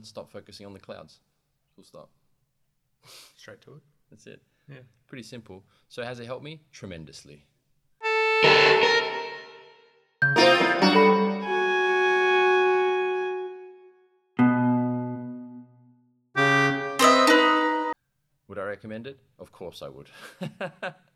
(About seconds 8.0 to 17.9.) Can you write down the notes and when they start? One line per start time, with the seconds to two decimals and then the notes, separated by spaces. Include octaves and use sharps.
8.04 A4
8.44 G4 A#4
8.83 A#4
10.22 C#3 G6
10.36 A#3 C4 E4 F4 A#4 C5 D#6
10.60 G3 B3 E4
10.82 F#3 G3 D4 F#4 A#5
10.95 A4 B5
11.45 F#4 G#5
14.39 B2
16.36 C#3 G4
16.99 C4 B4 D#5 E5
17.27 D#4 B4